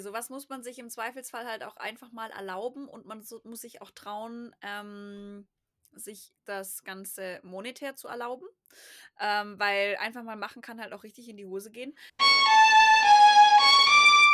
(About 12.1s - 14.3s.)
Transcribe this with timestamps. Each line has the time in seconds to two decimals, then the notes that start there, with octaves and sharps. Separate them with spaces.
12.21 C#6
12.48 A5
13.05 G#5
13.61 C#6
13.89 D6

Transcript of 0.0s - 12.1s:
Sowas muss man sich im Zweifelsfall halt auch einfach mal erlauben und man so, muss sich auch trauen, ähm, sich das Ganze monetär zu erlauben. Ähm, weil einfach mal machen kann halt auch richtig in die Hose gehen.